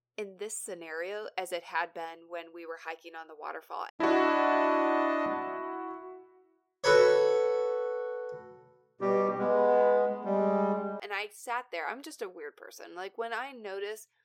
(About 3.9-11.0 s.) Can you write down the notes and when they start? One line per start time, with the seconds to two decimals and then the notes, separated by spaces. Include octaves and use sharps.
4.00 D4 E4 F#4 D#5 A5
6.84 F#4 A4 B4 C#5
9.01 B2 G3 G4
9.38 G#3 B3
10.25 G3 G#3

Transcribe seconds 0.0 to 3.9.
in this scenario as it had been when we were hiking on the waterfall.